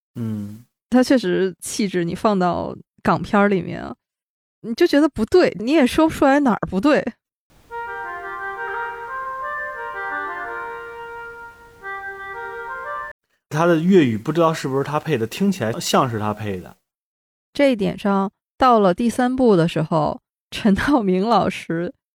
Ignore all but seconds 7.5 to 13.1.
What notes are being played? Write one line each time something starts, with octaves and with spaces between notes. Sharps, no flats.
A#4
G4
F4
G4
G4
A#4
G4
A#4
C5
C5
D5
C5
A#4
G4
D4
F4
A#4
G4
G4
A#4
A#4
C5
D5